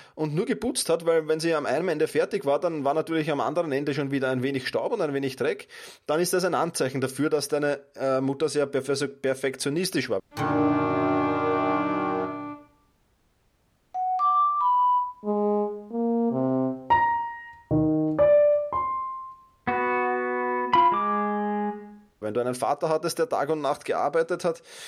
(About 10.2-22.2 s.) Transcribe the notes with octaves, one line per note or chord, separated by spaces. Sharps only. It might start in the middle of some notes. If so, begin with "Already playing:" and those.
F#2 A#2 D3 D#3 D4
F#5
D6
B5
G#3
A#3
C3
A#5
D#3
D5
C6
B3 F#4
F4 B5
G#3 D6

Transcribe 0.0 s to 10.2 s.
und nur geputzt hat, weil wenn sie am einen Ende fertig war, dann war natürlich am anderen Ende schon wieder ein wenig Staub und ein wenig Dreck, dann ist das ein Anzeichen dafür, dass deine äh, Mutter sehr perfektionistisch realistisch war.